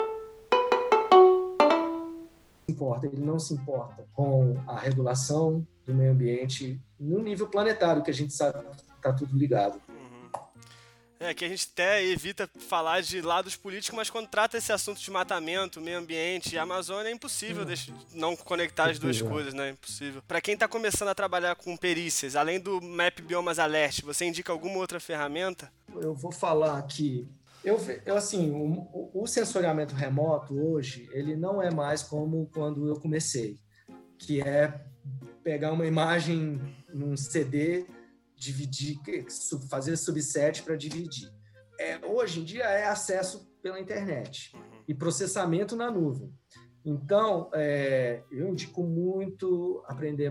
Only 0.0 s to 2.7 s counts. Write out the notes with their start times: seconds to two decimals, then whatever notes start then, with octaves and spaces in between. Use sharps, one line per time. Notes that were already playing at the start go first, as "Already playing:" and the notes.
Already playing: A4
0.52 B4
0.72 B4
0.92 A4
1.12 F#4
1.60 D4
1.70 E4